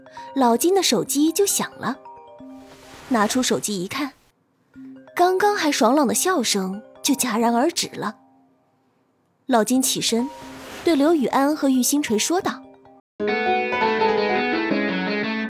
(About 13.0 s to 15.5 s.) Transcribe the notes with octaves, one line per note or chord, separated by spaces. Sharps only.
G#3
A3 B3
F#4
B4
A3 A4
G#3 A4
G#4
G#3
F#4
B3 G#4
A3 E4
G#3 C#4
F#3
G#3
A3